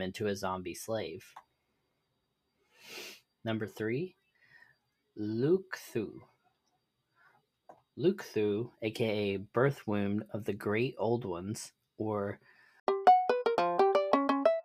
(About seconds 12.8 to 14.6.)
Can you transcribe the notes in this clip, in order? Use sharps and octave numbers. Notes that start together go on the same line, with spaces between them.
G4
F#5
B4
A#4
F3
G4
D5
C#4
C#4
E5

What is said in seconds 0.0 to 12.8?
into a zombie slave. Number three, Lu-Kthu. Lu-Kthu, aka birth womb of the great old ones, or